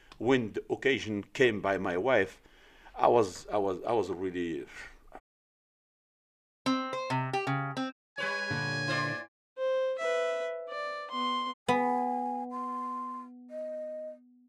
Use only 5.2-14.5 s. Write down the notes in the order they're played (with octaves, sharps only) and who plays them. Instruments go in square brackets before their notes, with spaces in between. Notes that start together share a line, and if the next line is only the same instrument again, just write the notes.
[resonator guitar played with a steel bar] C4
C5
C3
G4
C#3
C4
[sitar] G3 B4 C#5 [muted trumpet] G#5
[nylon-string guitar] A#2 D3
[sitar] E4 C5 D5
[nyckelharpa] C5
B4 E5
D5
B3 C6
[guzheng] B3 [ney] G#5
[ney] C6
D#5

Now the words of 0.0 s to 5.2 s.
when the occasion came by my wife, I was, I was, I was really